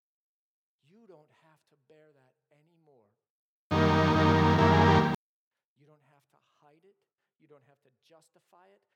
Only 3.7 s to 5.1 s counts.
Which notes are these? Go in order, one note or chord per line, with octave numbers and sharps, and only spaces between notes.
F#2 D#3 G3 A#3 D#4
F#2 D#3 G3 A#3
F#2 D#3 G3 A#3 E4
G#4
G4